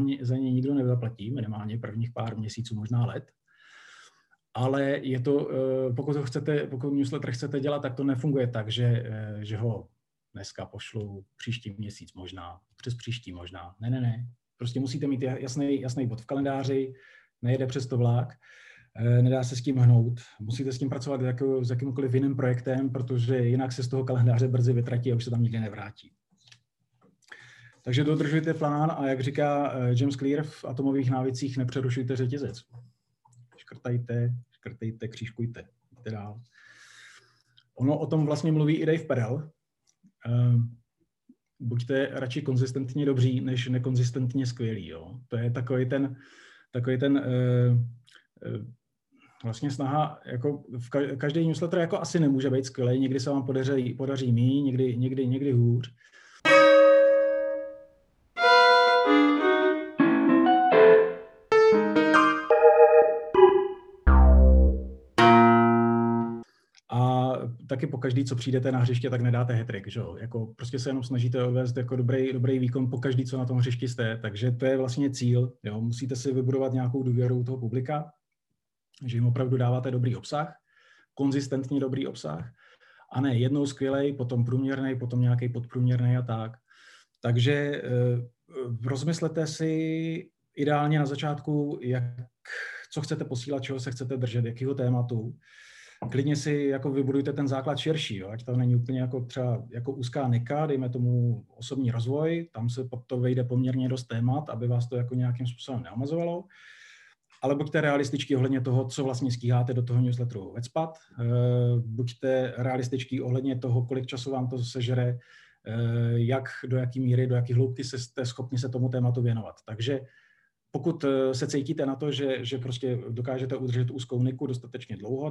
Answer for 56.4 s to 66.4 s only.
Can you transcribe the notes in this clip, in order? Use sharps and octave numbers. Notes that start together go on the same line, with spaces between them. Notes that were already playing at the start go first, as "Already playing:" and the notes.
D#4 C#5
B4 F5
D4 G#4
D#4 F#4
C#4 E4
C4 E4
F#5
G4 A4 B4 C5 E5
A4
G#3 D#4
D#4 A#4
C6 D6 D#6 F6 G6
A#4 D#5 G#5
F#4 G4 G#5 B5
C2
A#2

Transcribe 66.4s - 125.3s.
A taky po každý, co přijdete na hřiště, tak nedáte hetrik, že jo? Jako prostě se jenom snažíte odvést jako dobrý, dobrý výkon po každý, co na tom hřišti jste. Takže to je vlastně cíl, jo? Musíte si vybudovat nějakou důvěru toho publika, že jim opravdu dáváte dobrý obsah, konzistentně dobrý obsah, a ne jednou skvělej, potom průměrný, potom nějaký podprůměrný a tak. Takže eh, rozmyslete si ideálně na začátku, jak, co chcete posílat, čeho se chcete držet, jakého tématu. Klidně si jako vybudujte ten základ širší, jo, ať to není úplně jako třeba jako úzká nika, dejme tomu osobní rozvoj, tam se pod to vejde poměrně dost témat, aby vás to jako nějakým způsobem neomezovalo. Ale buďte realističtí ohledně toho, co vlastně stíháte do toho newsletteru vecpat. Eh, buďte realističtí ohledně toho, kolik času vám to sežere, Eh, jak, do jaký míry, do jaké hloubky jste schopni se tomu tématu věnovat. Takže pokud eh, se cítíte na to, že, že prostě dokážete udržet úzkou niku dostatečně dlouho,